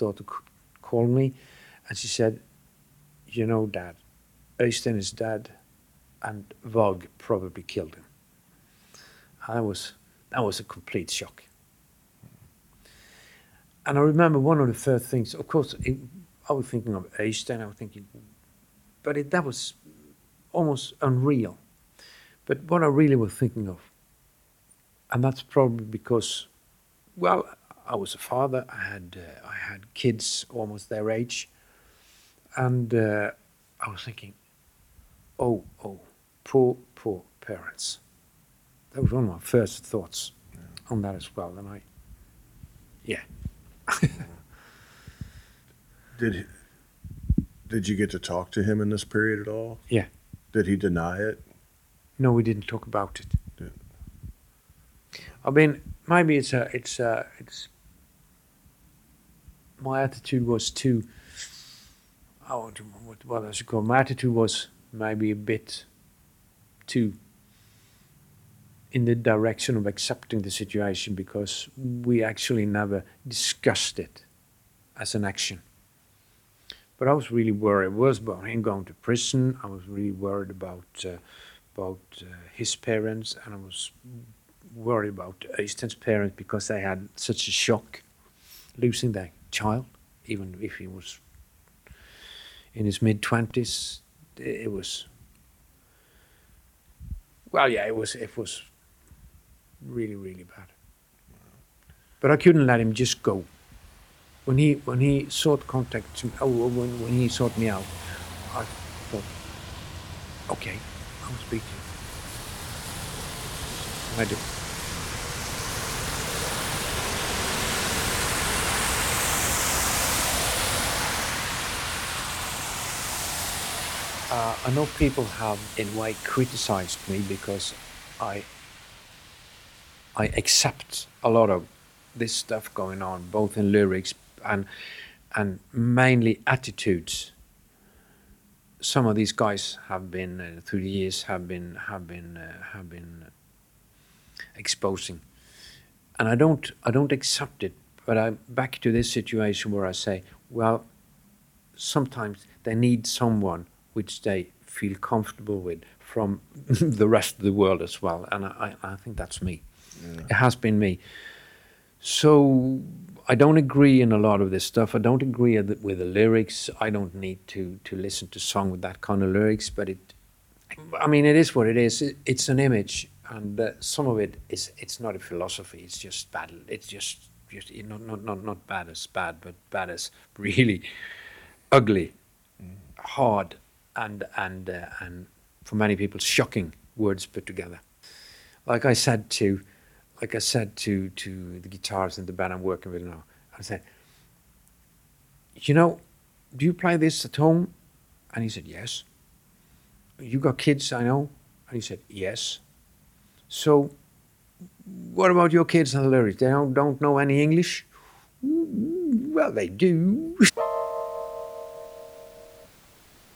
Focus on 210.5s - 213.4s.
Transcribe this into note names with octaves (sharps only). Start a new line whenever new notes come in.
A#4 C#5 D#5 E5 A5 C6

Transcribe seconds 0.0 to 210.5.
daughter called me, and she said, "You know, Dad, Øystein is dead, and Varg probably killed him." That was that was a complete shock. And I remember one of the first things. Of course, it, I was thinking of Øystein. I was thinking, but it, that was almost unreal. But what I really was thinking of, and that's probably because, well, I was a father. I had uh, I had kids almost their age, and uh, I was thinking, oh, oh, poor, poor parents. That was one of my first thoughts on that as well. And I, yeah, Did Did you get to talk to him in this period at all? Yeah. Did he deny it? no, we didn't talk about it. Yeah. I mean, maybe it's a, it's a, it's. My attitude was too. To what what I should call attitude was maybe a bit too in the direction of accepting the situation because we actually never discussed it as an action. But I was really worried. I was about him going to prison. I was really worried about uh, about uh, his parents, and I was worried about Øystein's parents because they had such a shock losing their child. even if he was in his mid twenties. It was well, yeah, it was it was really really bad. But I couldn't let him just go. When he when he sought contact, oh, when when he sought me out, I thought, okay, I'll speak to you. I did. Uh, I know people have, in a way, criticized me because I I accept a lot of this stuff going on, both in lyrics and and mainly attitudes. Some of these guys have been uh, through the years have been have been uh, have been exposing, and I don't I don't accept it. But I'm back to this situation where I say, well, sometimes they need someone which they feel comfortable with from the rest of the world as well, and I, I think that's me. Yeah. It has been me. So I don't agree in a lot of this stuff. I don't agree with the- lyrics. I don't need to to listen to song with that kind of lyrics. But it, I mean, it is what it is. It, it's an image, and uh, some of it is. It's not a philosophy. It's just bad. It's just just you know, not not not bad as bad, but bad as really ugly, hard, and and uh, and for many people shocking words put together. Like I said to like I said to to the guitars in the band I'm working with now, I said, you know, do you play this at home? And he said, yes. You got kids, I know. And he said, yes. So, what about your kids and the lyrics? They don't, don't know any English? "Mm, Well, they do,